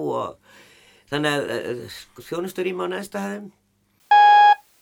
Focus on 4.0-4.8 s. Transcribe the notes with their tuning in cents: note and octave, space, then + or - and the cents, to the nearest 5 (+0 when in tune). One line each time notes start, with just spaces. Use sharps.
G#5 -5